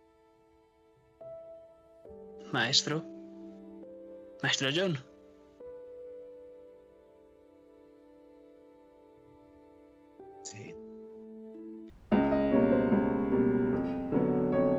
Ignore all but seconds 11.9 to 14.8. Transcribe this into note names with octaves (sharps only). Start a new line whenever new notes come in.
C#2 D#5
D#5
B2 G3 A#3 C#5
C5
C#2
B2 G3 A#3
F2
D3 F#3 B3
F2 C#5